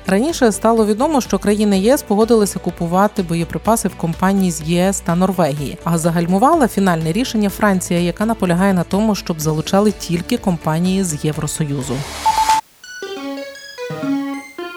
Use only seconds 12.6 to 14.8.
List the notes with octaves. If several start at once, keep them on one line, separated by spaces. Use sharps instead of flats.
F#6
G4
C#4
C#5
G#6
B4
D#3
C#4
C7
F4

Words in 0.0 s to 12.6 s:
Раніше стало відомо, що країни єС погодилися купувати боєприпаси в компанії з ЄС та Норвегії, а загальмувала фінальне рішення Франція, яка наполягає на тому, щоб залучали тільки компанії з Євросоюзу.